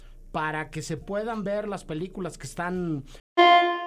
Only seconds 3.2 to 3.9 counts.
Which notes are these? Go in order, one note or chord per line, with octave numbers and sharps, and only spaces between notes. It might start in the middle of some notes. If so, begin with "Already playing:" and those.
F4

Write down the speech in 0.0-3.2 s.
para que se puedan ver las películas que están